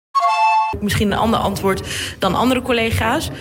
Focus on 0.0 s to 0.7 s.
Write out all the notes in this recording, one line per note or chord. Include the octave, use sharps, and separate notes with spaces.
C#6
F5
A5